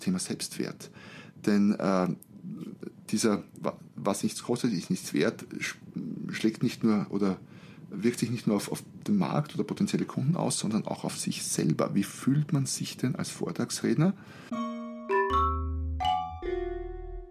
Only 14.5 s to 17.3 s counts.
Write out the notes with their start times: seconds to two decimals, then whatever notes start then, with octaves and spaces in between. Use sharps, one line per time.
14.51 A#3 D#5 C#6
15.09 G4 B5 A6
15.30 D#2 C4 C#6 E6
16.00 E2 F#5 G#5 D6 F#7
16.42 D#1 F4 F#4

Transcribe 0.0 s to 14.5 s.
Thema Selbstwert. Denn äh, dieser, was nichts kostet, ist nichts wert, schlägt nicht nur oder wirkt sich nicht nur auf, auf den Markt oder potenzielle Kunden aus, sondern auch auf sich selber. Wie fühlt man sich denn als Vortragsredner?